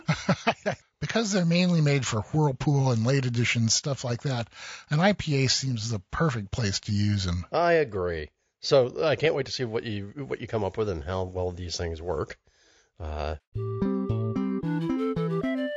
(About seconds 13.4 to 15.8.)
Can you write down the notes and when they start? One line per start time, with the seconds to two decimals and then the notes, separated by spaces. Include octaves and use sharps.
13.55 A2 G4
13.82 G3 C4
14.09 A2
14.36 G3 C4
14.62 E3 D4
14.81 E4
14.89 C4
14.98 A4
15.16 E3 A4
15.29 G4
15.43 C4 E5
15.56 D5